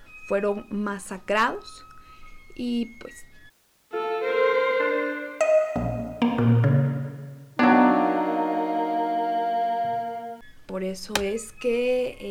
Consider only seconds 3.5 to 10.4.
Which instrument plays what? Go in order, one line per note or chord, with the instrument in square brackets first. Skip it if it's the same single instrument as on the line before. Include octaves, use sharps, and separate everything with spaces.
[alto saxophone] F4 [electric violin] A4
[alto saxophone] A#4 [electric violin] C5
[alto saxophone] D4
[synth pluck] D#5
A#1
A#3
A#2
C#3
[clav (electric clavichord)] F#3 D4 [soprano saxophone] A#3 [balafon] B3 [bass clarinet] D#4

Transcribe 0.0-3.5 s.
fueron masacrados y pues